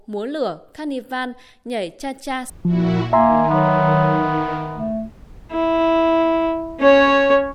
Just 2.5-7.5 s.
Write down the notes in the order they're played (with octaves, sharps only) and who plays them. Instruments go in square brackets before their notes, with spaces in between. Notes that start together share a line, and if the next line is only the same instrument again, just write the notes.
[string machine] A#2 E4 F#4 [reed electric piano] F3
[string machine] D#3 [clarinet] A#3 [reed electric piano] E5 A#5 C6 [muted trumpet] G#5
[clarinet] F#3 [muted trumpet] B3
[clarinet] A3
[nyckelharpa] E4
C#4 C#5